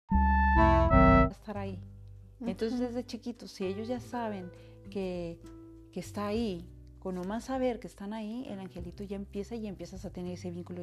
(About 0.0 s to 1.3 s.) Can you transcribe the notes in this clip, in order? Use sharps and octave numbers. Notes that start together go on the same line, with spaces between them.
C#2 G3 A5
C2 F2 A3 E4
G1 C2 F#2 D#3 F#3 C4 E5